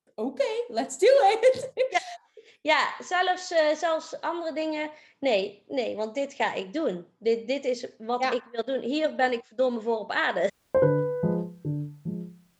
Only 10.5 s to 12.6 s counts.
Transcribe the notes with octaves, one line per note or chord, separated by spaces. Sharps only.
C5
D3 B4
F3 G#3
D3
F3 G#3